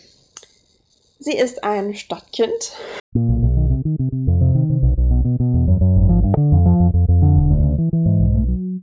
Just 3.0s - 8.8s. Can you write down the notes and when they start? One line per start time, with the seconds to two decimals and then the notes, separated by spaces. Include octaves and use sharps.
3.15 A#2
3.29 B1
3.43 B1
3.56 D#3
3.70 C3
3.85 D#3
3.99 C3
4.12 C3
4.27 F2
4.41 C3
4.55 D#3
4.70 C3
4.82 B1
4.97 B1
5.11 B2
5.25 B2
5.40 B2
5.54 E2
5.68 F#2
5.81 F#2
5.96 G#1
6.09 F3
6.23 G2
6.37 D3
6.52 F2
6.66 F3
6.80 F2
6.94 F2
7.08 F2
7.22 D3
7.36 E1
7.51 D2
7.63 C#3
7.78 E3
7.93 E3
8.06 G#2
8.20 B1
8.34 A3
8.48 F#3